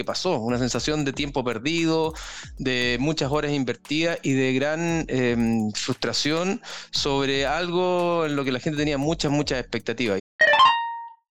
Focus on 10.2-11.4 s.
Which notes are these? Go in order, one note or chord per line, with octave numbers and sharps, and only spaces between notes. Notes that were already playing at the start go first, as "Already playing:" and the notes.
D#5
D5
A5
C6
A#5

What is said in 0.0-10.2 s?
pasó. Una sensación de tiempo perdido, de muchas horas invertidas y de gran em, frustración sobre algo en lo que la gente tenía muchas, muchas expectativas.